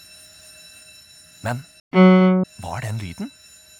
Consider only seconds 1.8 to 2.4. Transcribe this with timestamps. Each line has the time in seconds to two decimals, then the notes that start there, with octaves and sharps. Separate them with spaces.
1.94 F#3